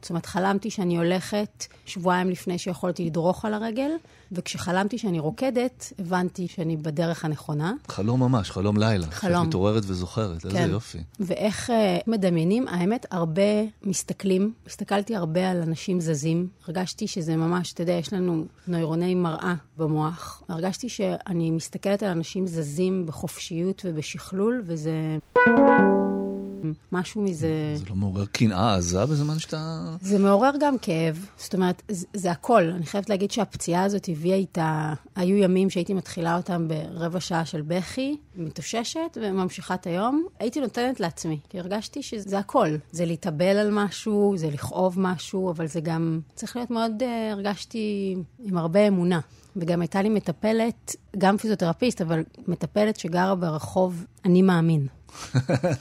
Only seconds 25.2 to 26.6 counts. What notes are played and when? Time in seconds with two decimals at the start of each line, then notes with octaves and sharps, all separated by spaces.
25.36 B4
25.46 A#3
25.57 C#4
25.67 B4
25.78 G3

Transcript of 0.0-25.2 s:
זאת אומרת, חלמתי שאני הולכת שבועיים לפני שיכולתי לדרוך על הרגל, וכשחלמתי שאני רוקדת, הבנתי שאני בדרך הנכונה. חלום ממש, חלום לילה. חלום. שאת מתעוררת וזוכרת, איזה כן. יופי. ואיך אה, מדמיינים? האמת, הרבה מסתכלים, הסתכלתי הרבה על אנשים זזים, הרגשתי שזה ממש, אתה יודע, יש לנו נוירוני מראה במוח. הרגשתי שאני מסתכלת על אנשים זזים בחופשיות ובשכלול, וזה